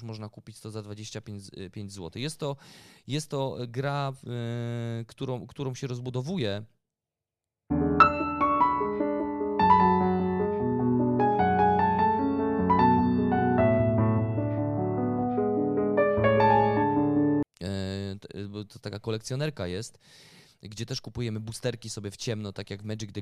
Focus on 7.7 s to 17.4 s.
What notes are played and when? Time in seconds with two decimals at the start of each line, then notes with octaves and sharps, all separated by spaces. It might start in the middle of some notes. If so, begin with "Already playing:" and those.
Already playing: E2 D3 C#4
7.81 G#3
8.00 D4 E6
8.20 D4
8.40 D4 C#6
8.60 D4 B5
8.80 G#3
9.00 D4
9.20 D4
9.40 G#3
9.59 F#2 A5
9.70 B5
9.80 F#3 A5
10.00 F#3
10.20 F#3
10.40 G#3
10.60 B2
10.79 B2
10.99 D4
11.19 G#3 G#5
11.39 F#2 F#5
11.59 G#3 G#5
11.79 G#3 A5
11.98 A3 A5
12.19 C#4
12.39 A3
12.59 F#2
12.70 B5
12.78 B2 A5
12.98 B2
13.18 G#3
13.32 F#5
13.38 B2
13.58 A2 E5
13.78 A2
13.98 A2
14.18 A2
14.38 D4
14.57 D3
14.78 F#3
14.97 B3
15.18 B3
15.37 G#3
15.57 D3
15.77 G#3
15.97 G#3 D5
16.17 A2
16.24 C#5
16.37 G#3 A5
16.50 G#5
16.56 G#3
16.77 D3 A5
16.96 D3
17.16 D3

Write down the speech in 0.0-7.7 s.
można kupić to za 25 z- 5 zł. Jest to, jest to gra, y, którą, którą się rozbudowuje